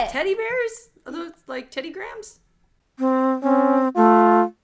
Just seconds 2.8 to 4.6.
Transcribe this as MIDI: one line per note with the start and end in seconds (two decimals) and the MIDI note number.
2.99 3.33 60
3.43 3.88 60
3.43 3.80 61
3.96 4.41 57
3.96 4.43 65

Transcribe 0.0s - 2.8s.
those teddy bears? Are those like teddy grams?